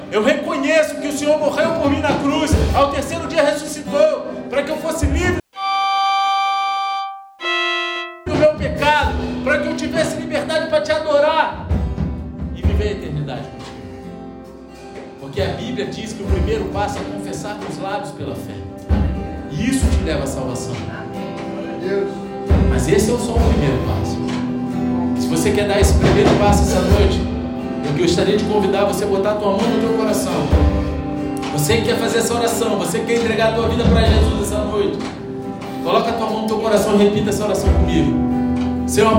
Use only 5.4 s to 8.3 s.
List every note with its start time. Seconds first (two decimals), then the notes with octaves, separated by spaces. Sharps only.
5.57 G5 D6
7.41 F4 E5